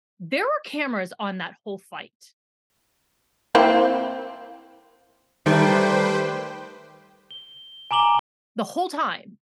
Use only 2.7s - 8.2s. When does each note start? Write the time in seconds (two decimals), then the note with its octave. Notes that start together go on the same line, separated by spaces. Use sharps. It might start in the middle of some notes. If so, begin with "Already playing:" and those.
3.55 A#3 C4 E4
5.46 D#3 G3 A3 B4 C5 G5
7.31 G7
7.91 G#5 A#5 D6 F#7 G7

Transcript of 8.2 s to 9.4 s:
the whole time.